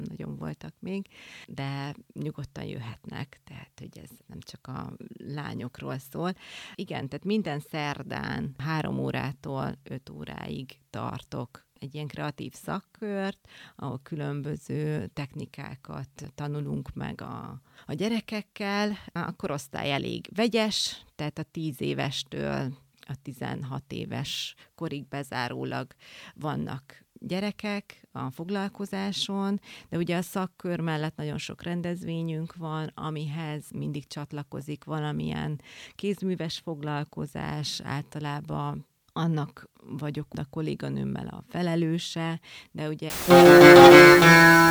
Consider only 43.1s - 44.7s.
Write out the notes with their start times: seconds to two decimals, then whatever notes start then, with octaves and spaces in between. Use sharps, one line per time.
43.30 C3 F3
43.45 D3
43.61 D3
43.76 C3
43.91 D3
44.22 E3